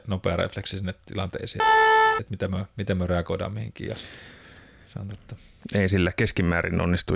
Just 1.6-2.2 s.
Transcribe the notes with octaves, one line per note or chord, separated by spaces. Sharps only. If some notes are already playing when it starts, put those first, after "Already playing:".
Already playing: A4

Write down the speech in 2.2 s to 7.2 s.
että miten me, miten me reagoidaan mihinkin. Ja se on totta. Ei sillä keskimäärin onnistu